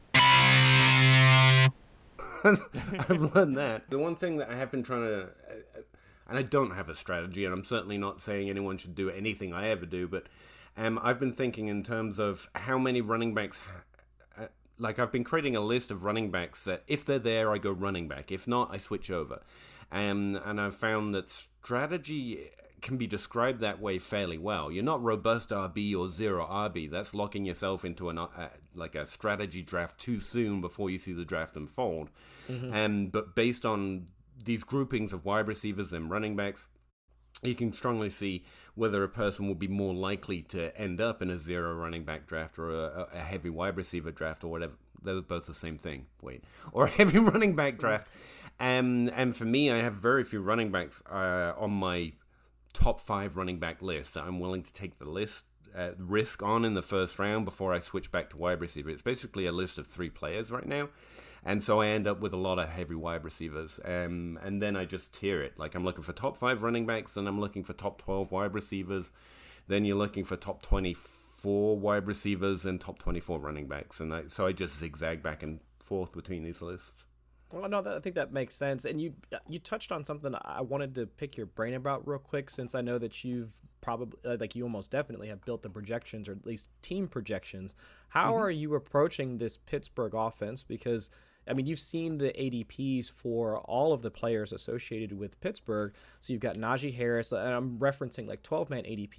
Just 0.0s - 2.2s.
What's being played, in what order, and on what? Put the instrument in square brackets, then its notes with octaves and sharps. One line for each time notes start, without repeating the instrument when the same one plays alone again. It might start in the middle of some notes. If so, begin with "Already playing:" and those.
[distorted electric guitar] C3 B5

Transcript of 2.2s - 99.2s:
I've learned that. The one thing that I have been trying to, uh, and I don't have a strategy, and I'm certainly not saying anyone should do anything I ever do, but um, I've been thinking in terms of how many running backs. Uh, like I've been creating a list of running backs that if they're there, I go running back. If not, I switch over. Um, and I've found that strategy can be described that way fairly well. You're not robust RB or zero RB. That's locking yourself into an uh, like a strategy draft too soon before you see the draft unfold. Mm-hmm. And but based on these groupings of wide receivers and running backs, you can strongly see whether a person will be more likely to end up in a zero running back draft or a, a heavy wide receiver draft or whatever. They're both the same thing. Wait, or a heavy running back draft. Um, and for me, I have very few running backs uh, on my top five running back list. I'm willing to take the list uh, risk on in the first round before I switch back to wide receiver. It's basically a list of three players right now. And so I end up with a lot of heavy wide receivers. Um, and then I just tier it. Like I'm looking for top five running backs, and I'm looking for top 12 wide receivers. Then you're looking for top 24 wide receivers and top 24 running backs. And I, so I just zigzag back and forth between these lists. Well, no, I think that makes sense. And you you touched on something I wanted to pick your brain about real quick, since I know that you've probably uh, like you almost definitely have built the projections or at least team projections. How mm-hmm. are you approaching this Pittsburgh offense? Because I mean, you've seen the ADPs for all of the players associated with Pittsburgh. So you've got Najee Harris, uh, and I'm referencing like 12 man ADP.